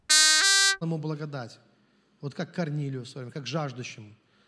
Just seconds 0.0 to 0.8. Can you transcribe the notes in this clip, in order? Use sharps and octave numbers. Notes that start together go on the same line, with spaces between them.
D#4
G4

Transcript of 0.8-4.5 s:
ему благодать. Вот как Корнилию в свое как жаждущему.